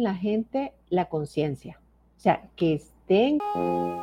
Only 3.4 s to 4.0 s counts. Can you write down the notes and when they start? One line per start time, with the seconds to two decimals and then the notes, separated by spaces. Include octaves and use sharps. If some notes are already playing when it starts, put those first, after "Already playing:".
Already playing: G#4
3.54 F2